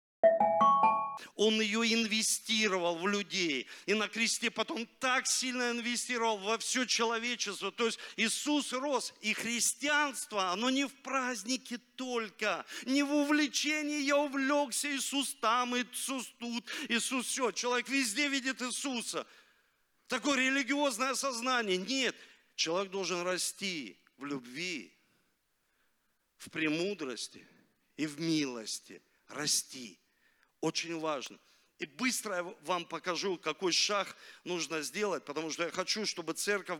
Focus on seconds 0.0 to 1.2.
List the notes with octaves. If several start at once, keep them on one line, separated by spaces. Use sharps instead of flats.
E5
G#5
C#6
A5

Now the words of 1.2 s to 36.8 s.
Он ее инвестировал в людей. И на кресте потом так сильно инвестировал во все человечество. То есть Иисус рос. И христианство, оно не в празднике только, не в увлечении я увлекся, Иисус там, Иисус тут, Иисус все. Человек везде видит Иисуса. Такое религиозное сознание. Нет, человек должен расти в любви, в премудрости и в милости– расти. Очень важно. И быстро я вам покажу, какой шаг нужно сделать, потому что я хочу, чтобы церковь